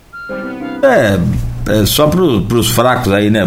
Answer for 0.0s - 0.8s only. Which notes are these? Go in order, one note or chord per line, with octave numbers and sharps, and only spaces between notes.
F6
G#1 G3 C5
C2 B3
C2 D4 F5